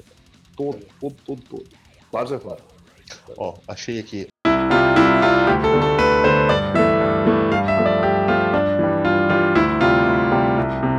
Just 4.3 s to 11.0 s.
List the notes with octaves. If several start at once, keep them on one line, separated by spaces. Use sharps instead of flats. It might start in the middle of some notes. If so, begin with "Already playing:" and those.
C2 E4
C3 G3 F4
C2 E4
C3 G3 F4
D2 G4
A4
D3 A3
A4
D2 B4
D3 A3 C5
G2 D5
E3 A3 E5
G2
E3 A3
G2 F5
E5
F3 A3
D5
G2 G4
F3 A3 F4
G2 D4
E3 G3
G2 F4
E3 G3 F4
D2 E4
C3 G3 F4
D2
C3 G3
C2
C3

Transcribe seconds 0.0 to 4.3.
cara. Todo, todo, todo, todo. Lars é claro. Ó, achei aqui.